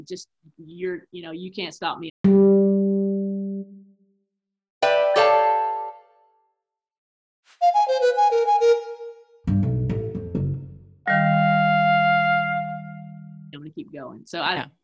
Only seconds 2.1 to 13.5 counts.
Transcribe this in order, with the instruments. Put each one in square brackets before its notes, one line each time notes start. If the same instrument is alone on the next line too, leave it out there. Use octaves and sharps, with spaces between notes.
[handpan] G3
[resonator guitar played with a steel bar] B4 D5 E5 G5
G4 A4 C#5 D5 F5 A5
[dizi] F5
G#5
C5
B4
G#5
A#4
G#5
A#4
[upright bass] G2
B1
A1
F2
F#1
[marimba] D#3 G3 [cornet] F5